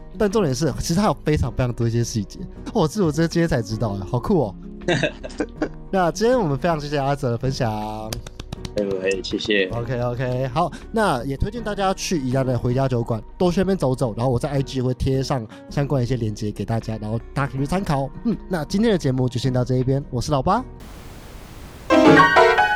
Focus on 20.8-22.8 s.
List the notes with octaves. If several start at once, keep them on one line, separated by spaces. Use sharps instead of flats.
C4 D#4 E4 C5
D#3 E3 C#4 D4 A4
A#5 C#6 F#6 G6 A#6
F#4 A4 A#4 E5 F5 B5
F#5 G#5 F#6